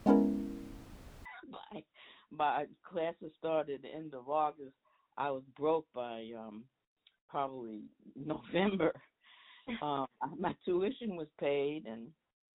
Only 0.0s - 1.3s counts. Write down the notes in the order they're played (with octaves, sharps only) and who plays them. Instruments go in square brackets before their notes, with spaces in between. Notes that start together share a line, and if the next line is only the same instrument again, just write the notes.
[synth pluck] G#3 B3 C#4 E4 A#4